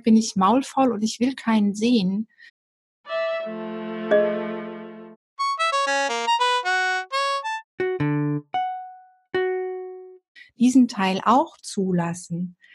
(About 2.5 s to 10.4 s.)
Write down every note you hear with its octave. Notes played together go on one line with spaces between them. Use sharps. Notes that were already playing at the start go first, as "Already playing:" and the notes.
D5 E5
F3 A3
G#4 D#5
C#6
E5
C#5
C#4
A#3
A#5
B4
F#4
C#5
A5
F#4
D3
F#5
F#4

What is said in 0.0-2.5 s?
bin ich maulvoll und ich will keinen sehen,